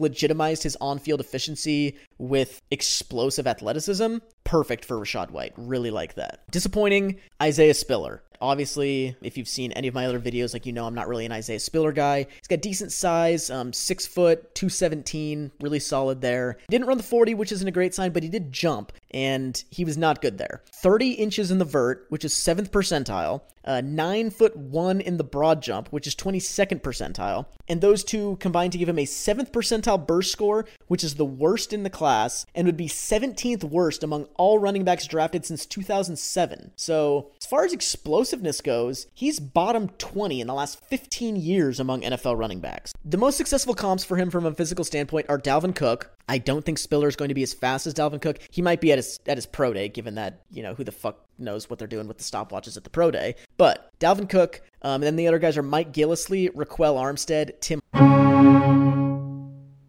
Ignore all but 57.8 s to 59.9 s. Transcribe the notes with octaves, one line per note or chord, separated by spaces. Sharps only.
G#2 C#3 C#4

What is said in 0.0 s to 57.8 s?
legitimized his on field efficiency with explosive athleticism, perfect for Rachaad White. Really like that. Disappointing, Isaiah Spiller. Obviously, if you've seen any of my other videos, like you know, I'm not really an Isaiah Spiller guy. He's got decent size, um, six foot, 217, really solid there. Didn't run the 40, which isn't a great sign, but he did jump, and he was not good there. 30 inches in the vert, which is seventh percentile. Uh, nine foot one in the broad jump, which is 22nd percentile, and those two combined to give him a seventh percentile burst score, which is the worst in the class, and would be 17th worst among all running backs drafted since 2007. So, as far as explosiveness goes, he's bottom 20 in the last 15 years among NFL running backs. The most successful comps for him from a physical standpoint are Dalvin Cook. I don't think Spiller is going to be as fast as Dalvin Cook. He might be at his at his pro day, given that you know who the fuck knows what they're doing with the stopwatches at the pro day. But Dalvin Cook, um, and then the other guys are Mike Gillislee, Ryquell Armstead, Tim